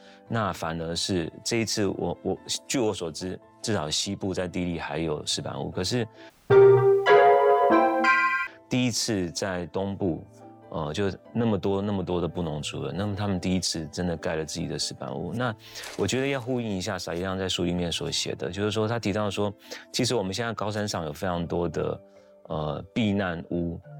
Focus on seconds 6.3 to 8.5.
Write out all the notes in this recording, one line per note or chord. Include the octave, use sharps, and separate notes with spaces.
B2 G4 A#4 D6
G4
G#4 A#4 B4 C#5 F5 B5
A#3 E4 C5 G5
C6 F6 G6 B6 D7 D#7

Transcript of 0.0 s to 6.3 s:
那反而是这一次，我我据我所知，至少西部在地利还有石板屋，可是。